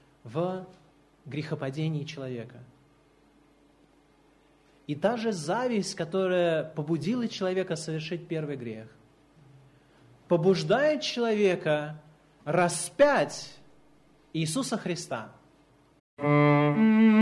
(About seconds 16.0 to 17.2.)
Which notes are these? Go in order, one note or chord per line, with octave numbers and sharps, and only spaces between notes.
D3
A3